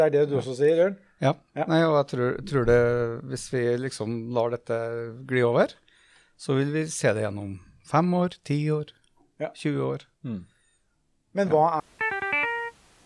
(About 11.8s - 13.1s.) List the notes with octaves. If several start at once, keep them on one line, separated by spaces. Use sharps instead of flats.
A4
G4
G4
D4
A#4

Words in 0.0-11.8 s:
Det er det du også sier, Jørn? Ja. Ja. Nei, og jeg tror, tror det Hvis vi liksom lar dette gli over, så vil vi se det gjennom fem år, ti år, Ja. 20 år. Men hva